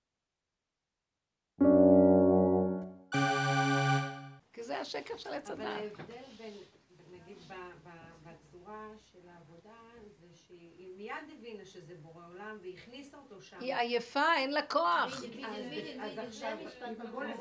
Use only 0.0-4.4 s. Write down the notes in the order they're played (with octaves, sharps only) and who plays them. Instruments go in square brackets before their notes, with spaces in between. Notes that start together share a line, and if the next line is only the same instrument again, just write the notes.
[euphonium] F#2 [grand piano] C#4 D4
[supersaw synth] C#3 G5 D6 F#6